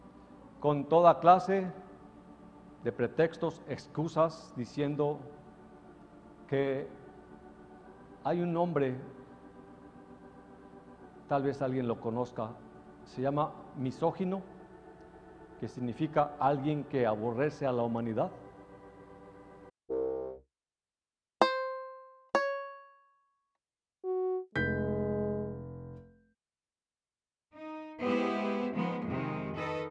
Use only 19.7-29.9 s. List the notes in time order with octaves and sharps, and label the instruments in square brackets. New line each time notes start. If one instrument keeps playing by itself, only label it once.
[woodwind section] C2
[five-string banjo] C5
C#5
[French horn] F#4
[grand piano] F1 G6 B6 [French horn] G#3
[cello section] D#4
G#3 B3 E4 G4 C5
D#3 F3 G#3 B3
F2 C3 D#3 G#3
D#3 A4 B4 D#5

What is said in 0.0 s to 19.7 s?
con toda clase de pretextos, excusas, diciendo que hay un nombre, tal vez alguien lo conozca, se llama misógino, que significa alguien que aborrece a la humanidad.